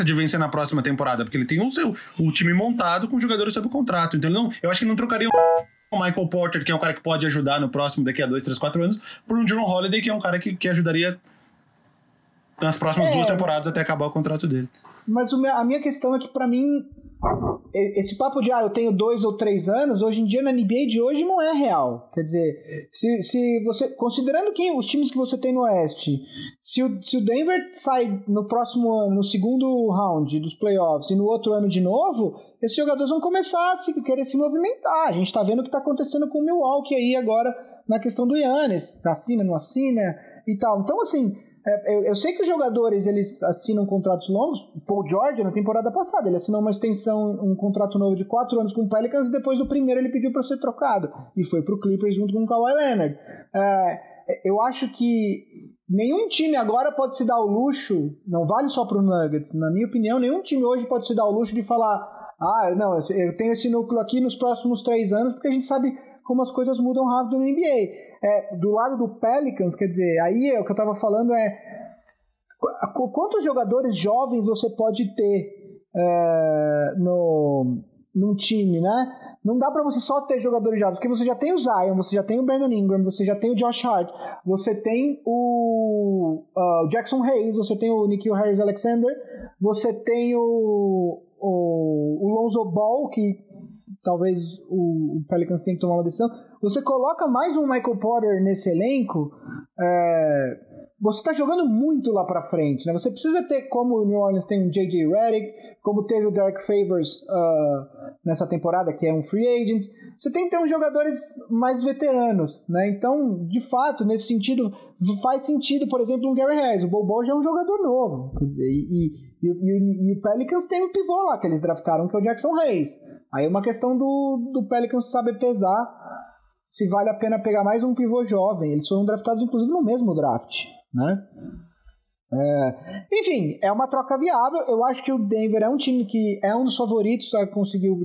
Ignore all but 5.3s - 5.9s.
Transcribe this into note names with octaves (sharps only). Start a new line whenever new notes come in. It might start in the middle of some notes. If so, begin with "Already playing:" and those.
B4 E5 G#5